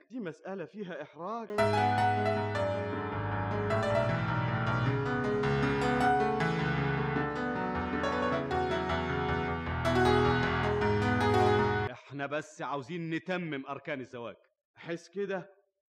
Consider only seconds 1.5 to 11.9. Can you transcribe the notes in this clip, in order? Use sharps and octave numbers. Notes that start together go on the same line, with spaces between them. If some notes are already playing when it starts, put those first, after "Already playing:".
Already playing: G#3
G#2 E5
G#5
B3 F#5
G#2 F#5
G#3
E5
G#2
F#2 D5
G#3
D3
G#1
F#2
G#3
A2 E5
D5
B1
E5
E3
B1
A2
B1
C#3
B3
G#3
C#2
C#3
B3
C#3 F#5
A3
E3
C#2
C#3
A3
D3
B3
F#3
E2
D3
C#5
B3 B4
C#5
C#3 E4
E2 F#4
F#3 E4
E2 E4
C#3
E2
E2
E1
B2 E4
F#4
E1 G#4
E2
E1
G#3
G#2
B3
G#2 G#4
F#4
G#3
G#4
G#2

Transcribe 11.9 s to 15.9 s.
إحنا بس عاوزين نتمم أركان الزواج. حس كده.